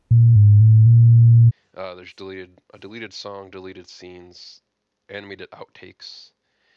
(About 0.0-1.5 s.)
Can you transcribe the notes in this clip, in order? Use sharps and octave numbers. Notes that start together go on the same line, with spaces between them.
A#2
G#2
A2
A#2